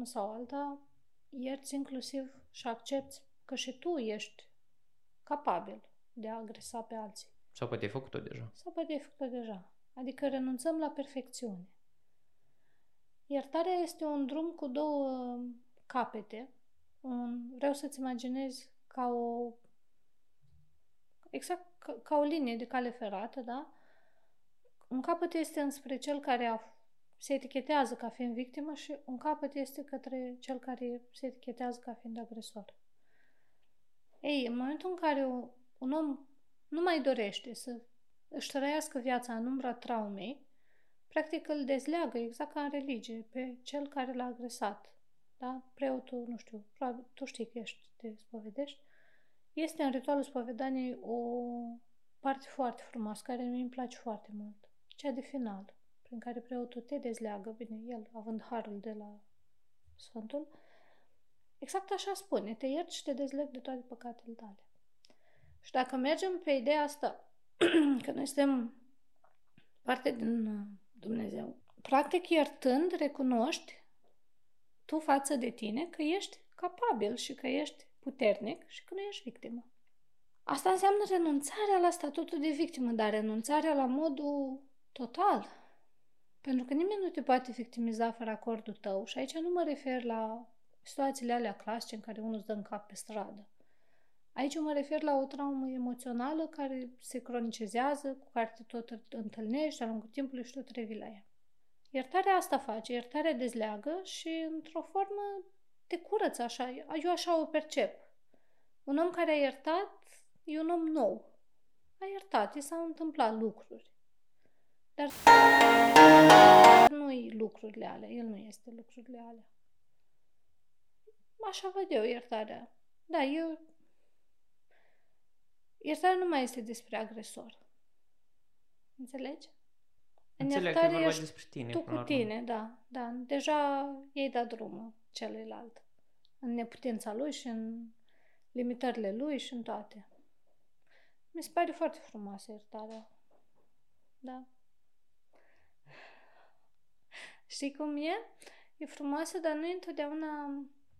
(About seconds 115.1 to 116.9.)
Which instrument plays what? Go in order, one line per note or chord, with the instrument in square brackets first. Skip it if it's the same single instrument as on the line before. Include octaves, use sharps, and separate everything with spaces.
[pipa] C#3 A#4
A#3
D#3 A#4
G#3 F#4
A#3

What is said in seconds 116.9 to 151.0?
nu-i lucrurile alea, el nu este lucrurile alea. Așa văd eu iertarea. Da, eu... Iertarea nu mai este despre agresor. Înțelegi? În Înțeleg iertare că e vorba despre tine. Tu cu tine, da, da. Deja ei dat drumul celuilalt. În neputința lui și în limitările lui și în toate. Mi se pare foarte frumoasă iertarea. Da. Știi cum e? E frumoasă, dar nu e întotdeauna,